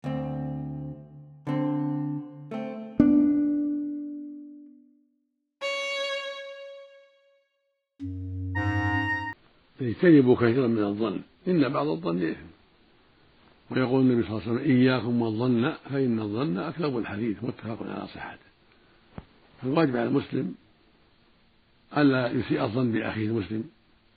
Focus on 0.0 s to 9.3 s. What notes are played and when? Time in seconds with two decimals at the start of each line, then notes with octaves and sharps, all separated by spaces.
0.04 D2 C4
1.47 D3 C4
2.51 A3 C4
3.00 B3 D4
5.62 C#5
8.02 F#2
8.56 G#2 A#5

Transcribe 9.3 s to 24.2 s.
اجتنبوا كثيرا من الظن. إن بعض الظن إثم ويقول النبي صلى الله عليه وسلم إياكم والظن فإن الظن أكذب الحديث متفق على صحته. فالواجب على المسلم ألا يسيء الظن بأخيه المسلم